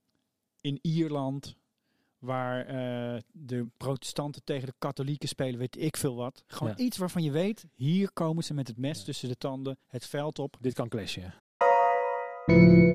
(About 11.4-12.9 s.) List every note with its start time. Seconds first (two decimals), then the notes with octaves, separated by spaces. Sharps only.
11.61 B4 C#5 F5 A#5 B5 D#6
12.48 C#2 A2 F3 E4 B4 C#7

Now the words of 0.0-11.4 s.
in Ierland, waar eh, de protestanten tegen de katholieken spelen, weet ik veel wat. Gewoon Ja. iets waarvan je weet, hier komen ze met het mes Ja. tussen de tanden, het veld op, Dit kan clashen.